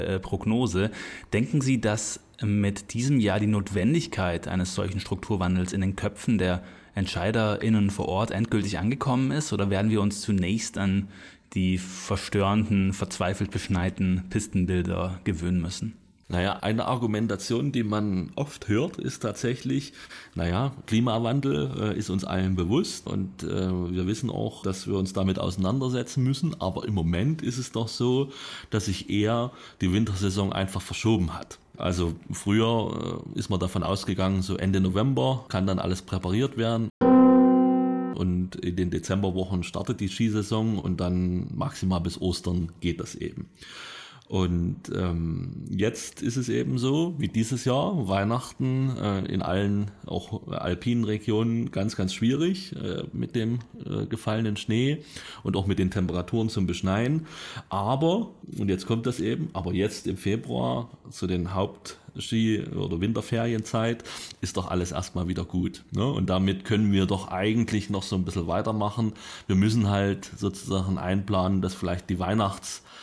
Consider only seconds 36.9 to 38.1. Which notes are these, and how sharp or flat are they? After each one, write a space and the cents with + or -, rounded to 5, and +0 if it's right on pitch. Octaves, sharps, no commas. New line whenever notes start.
F#3 +0 C4 -25 B4 -40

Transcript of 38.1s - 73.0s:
und in den Dezemberwochen startet die Skisaison und dann maximal bis Ostern geht das eben. Und ähm, jetzt ist es eben so, wie dieses Jahr, Weihnachten äh, in allen auch alpinen Regionen ganz, ganz schwierig äh, mit dem äh, gefallenen Schnee und auch mit den Temperaturen zum Beschneien. Aber, und jetzt kommt das eben, aber jetzt im Februar zu den Hauptski- oder Winterferienzeit ist doch alles erstmal wieder gut. Ne? Und damit können wir doch eigentlich noch so ein bisschen weitermachen. Wir müssen halt sozusagen einplanen, dass vielleicht die Weihnachts-